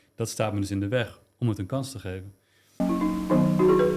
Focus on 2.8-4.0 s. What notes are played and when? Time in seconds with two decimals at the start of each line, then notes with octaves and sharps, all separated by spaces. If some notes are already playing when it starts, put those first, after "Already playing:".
Already playing: F#3 A#3 C#4
2.89 E4
3.01 D#4
3.30 D#3 F#3 B3 D#4
3.59 D#4 F#4
3.68 E4 G#4
3.79 G#4 B4